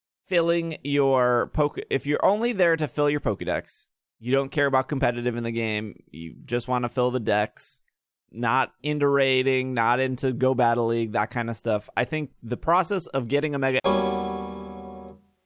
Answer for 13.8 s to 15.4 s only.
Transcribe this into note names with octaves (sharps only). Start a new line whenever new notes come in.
D#2 F#3 G3 B3 C#4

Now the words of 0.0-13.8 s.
filling your poke, if you're only there to fill your Pokedex, you don't care about competitive in the game. You just want to fill the decks. Not into raiding, not into Go Battle League, that kind of stuff. I think the process of getting a Mega